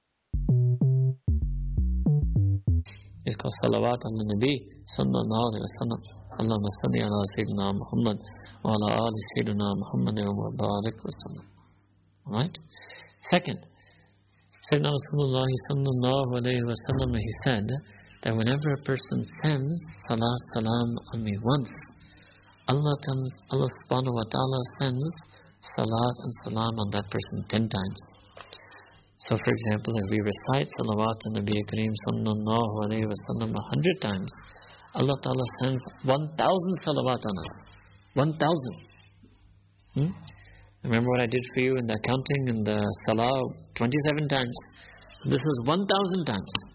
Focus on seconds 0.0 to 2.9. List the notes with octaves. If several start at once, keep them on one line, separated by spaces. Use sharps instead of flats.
F#1
B2
C3
D2
F#1
B1
D3
A1
G2
E2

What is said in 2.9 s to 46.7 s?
It's called salawat on the Nabi sallallahu alayhi wa. اللهم صل على سيدنا محمد وعلى آل سيدنا محمد وبارك وسلم Right? Second, Sayyidina Rasulullah sallallahu alayhi wa sallam, he said that whenever a person sends salat salam on me once, Allah comes, Allah subhanahu wa ta'ala sends salat and salam on that person ten times. So for example, if we recite salawat on Nabi Kareem sallallahu alayhi wa sallam a hundred times, Allah Ta'ala sends 1,000 salawat on us. 1,000. Hmm? Remember what I did for you in the accounting and the salah 27 times. This is 1,000 times.